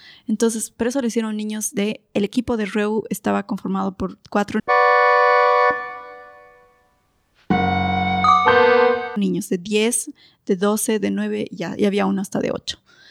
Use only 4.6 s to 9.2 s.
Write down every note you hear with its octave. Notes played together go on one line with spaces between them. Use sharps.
B4 D5 F#5 C#6
F#1 F#5
D6 D#6
A#3 B3 A5 C6 G6